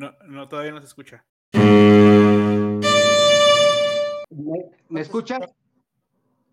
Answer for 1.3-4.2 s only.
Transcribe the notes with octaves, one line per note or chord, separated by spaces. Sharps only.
G#2
D5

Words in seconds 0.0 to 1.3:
No, no, todavía no se escucha.